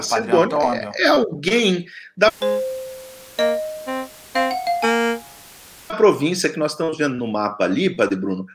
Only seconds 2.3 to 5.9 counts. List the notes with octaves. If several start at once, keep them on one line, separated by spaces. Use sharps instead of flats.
G#3 C5
A#3 D#5
C4
C4 F5
F#5
F5
A#3 G#5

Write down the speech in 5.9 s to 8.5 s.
província que nós estamos vendo no mapa ali, Padre Bruno,